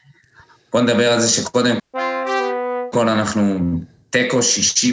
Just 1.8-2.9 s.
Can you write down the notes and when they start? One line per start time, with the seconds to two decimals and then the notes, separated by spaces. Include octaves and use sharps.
1.95 C4 F4
2.24 G4
2.40 B3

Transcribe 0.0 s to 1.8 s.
בוא נדבר על זה שקודם